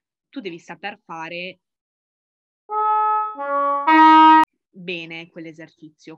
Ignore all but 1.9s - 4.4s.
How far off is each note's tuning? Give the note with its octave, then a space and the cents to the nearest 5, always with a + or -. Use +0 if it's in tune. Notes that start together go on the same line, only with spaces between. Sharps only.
A4 -45
C#4 +30
D#4 +25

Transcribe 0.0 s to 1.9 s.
tu devi saper fare